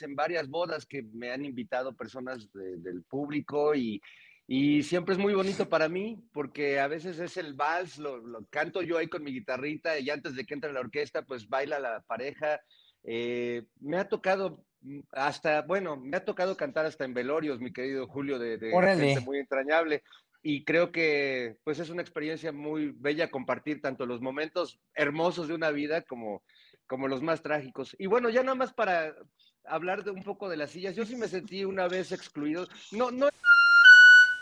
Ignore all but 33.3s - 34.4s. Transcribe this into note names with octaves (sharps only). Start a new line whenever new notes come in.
F6
F#6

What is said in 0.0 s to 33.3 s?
en varias bodas que me han invitado personas de- del público y, y siempre es muy bonito para mí porque a veces es el vals, lo, lo canto yo ahí con mi guitarrita y antes de que entre la orquesta pues baila la pareja. Eh, me ha tocado mm, hasta, bueno, me ha tocado cantar hasta en velorios, mi querido Julio, de, de gente muy entrañable. Y creo que pues es una experiencia muy bella compartir tanto los momentos hermosos de una vida como, como los más trágicos. Y bueno, ya nada más para hablar de un poco de las sillas, yo sí me sentí una vez excluido, no, no